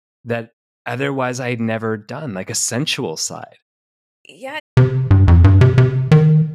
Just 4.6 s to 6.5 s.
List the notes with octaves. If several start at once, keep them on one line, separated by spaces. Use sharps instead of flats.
C3
G2
F2
G2
C3
C3
D#3